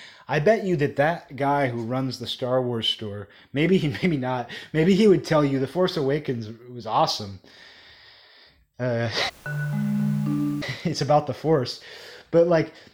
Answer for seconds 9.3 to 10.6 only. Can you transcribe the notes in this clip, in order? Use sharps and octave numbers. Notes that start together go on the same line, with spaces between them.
D3
G#3
D3
D4